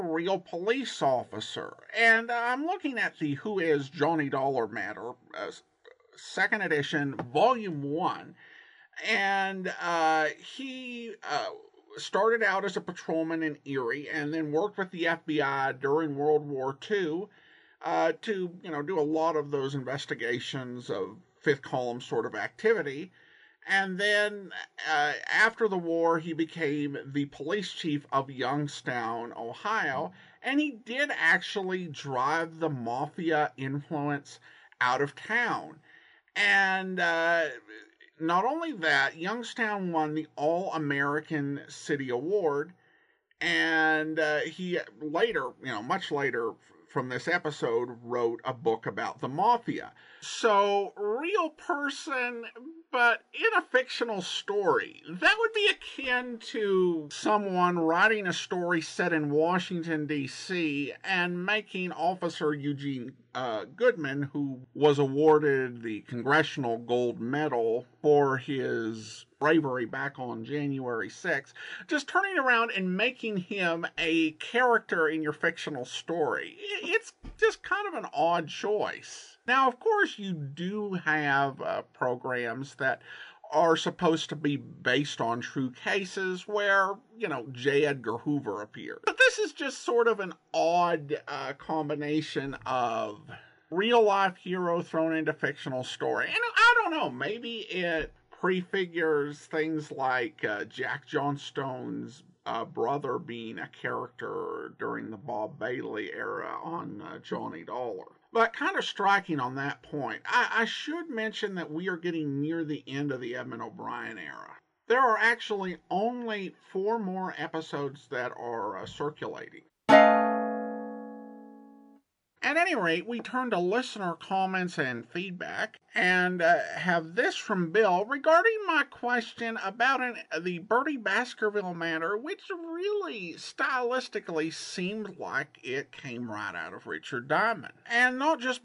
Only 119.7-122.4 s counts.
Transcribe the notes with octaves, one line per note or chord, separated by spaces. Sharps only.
A3 C#4 B4 C5 D#5 F5